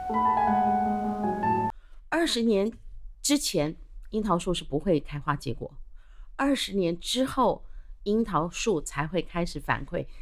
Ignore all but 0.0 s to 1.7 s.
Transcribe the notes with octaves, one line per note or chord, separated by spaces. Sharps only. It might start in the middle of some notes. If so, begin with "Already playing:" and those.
Already playing: F#5
A3 B5
A3 A5
G#5
G#3 F#5
G#3
G#3
G#3
F#3 G#5
A2 A5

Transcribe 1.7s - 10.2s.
二十年之前。樱桃树是不会开花结果，二十年之后，樱桃树才会开始反馈，